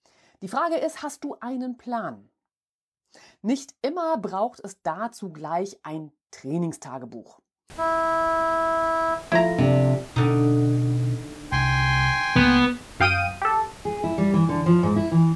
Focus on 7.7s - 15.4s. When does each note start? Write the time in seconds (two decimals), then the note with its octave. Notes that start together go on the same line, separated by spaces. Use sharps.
7.78 E4
9.32 F3 A3 E4 F4 A#5
9.58 C3 D4
10.16 B2 D3 C#4 D#4
11.52 C2 G5 G#5 C6
12.36 C#2 A#3 B3
13.00 F#2 F5 G5 D#6 D#7
13.42 G4 A4
13.85 G#4
14.03 E4
14.18 G3
14.34 E3
14.49 D3
14.66 F3
14.83 G#2
14.96 E4
15.11 E3